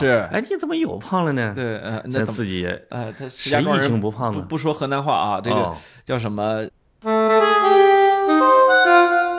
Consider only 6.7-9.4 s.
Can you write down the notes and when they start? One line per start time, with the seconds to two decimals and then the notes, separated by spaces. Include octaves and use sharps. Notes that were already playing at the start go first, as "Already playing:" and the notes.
7.05 A3
7.28 A3
7.40 G#4
7.63 G4
8.28 D#4
8.41 C5
8.69 F#5
8.85 F4
9.11 F5